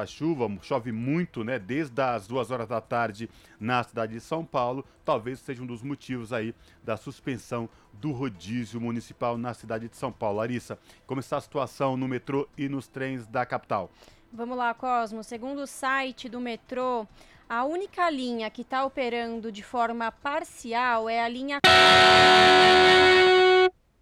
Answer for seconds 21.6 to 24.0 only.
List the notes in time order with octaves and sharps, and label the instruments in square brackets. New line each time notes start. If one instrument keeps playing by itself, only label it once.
[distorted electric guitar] F#4 E5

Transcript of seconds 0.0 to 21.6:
chuva, chove muito, né? Desde as duas horas da tarde na cidade de São Paulo. Talvez seja um dos motivos aí da suspensão do rodízio municipal na cidade de São Paulo. Larissa, como está a situação no metrô e nos trens da capital? Vamos lá, Cosmo. Segundo o site do metrô, a única linha que está operando de forma parcial é a linha